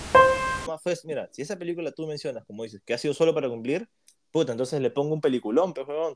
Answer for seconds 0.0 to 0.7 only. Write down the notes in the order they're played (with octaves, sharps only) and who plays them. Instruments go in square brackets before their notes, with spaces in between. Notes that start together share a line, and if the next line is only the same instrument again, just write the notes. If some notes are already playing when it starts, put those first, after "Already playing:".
[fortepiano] C5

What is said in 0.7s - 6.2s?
más, fue, mira, si esa película tú mencionas, como dices, que ha sido solo para cumplir, puta, entonces le pongo un peliculón, pues, huevón.